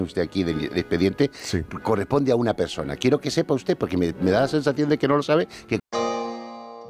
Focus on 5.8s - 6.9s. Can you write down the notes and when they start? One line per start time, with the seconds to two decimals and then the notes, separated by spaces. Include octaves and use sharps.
5.93 A#2 C5 D5 D#5 G5